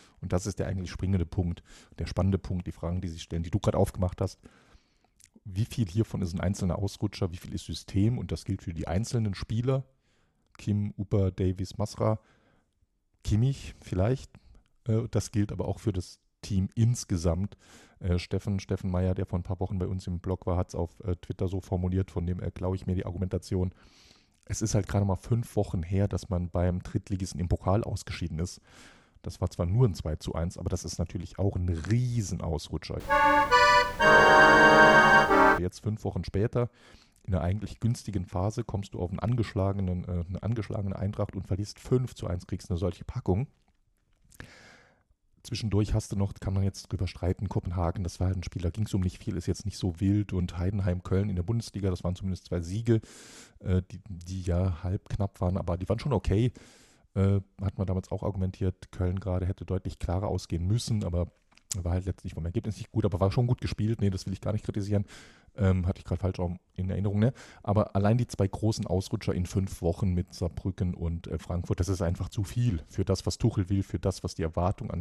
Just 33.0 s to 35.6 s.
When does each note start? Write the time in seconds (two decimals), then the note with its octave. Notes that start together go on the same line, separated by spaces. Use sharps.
33.09 D4 C#5
33.51 B4 D5 B5 F#6
34.00 D2 D#3 G#3 C#5 A#5 G6
35.29 G3 C#4 D#4 G4 A4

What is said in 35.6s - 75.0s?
Jetzt fünf Wochen später, in einer eigentlich günstigen Phase, kommst du auf einen angeschlagenen, äh, eine angeschlagene Eintracht und verlierst 5 zu 1, kriegst eine solche Packung. Zwischendurch hast du noch, kann man jetzt drüber streiten, Kopenhagen, das war halt ein Spiel, da ging es um nicht viel, ist jetzt nicht so wild und Heidenheim, Köln in der Bundesliga, das waren zumindest zwei Siege, äh, die, die ja halb knapp waren, aber die waren schon okay. Äh, hat man damals auch argumentiert, Köln gerade hätte deutlich klarer ausgehen müssen, aber war halt letztlich vom Ergebnis nicht gut, aber war schon gut gespielt. Nee, das will ich gar nicht kritisieren. Ähm, hatte ich gerade falsch in Erinnerung, ne? Aber allein die zwei großen Ausrutscher in fünf Wochen mit Saarbrücken und äh, Frankfurt, das ist einfach zu viel für das, was Tuchel will, für das, was die Erwartung an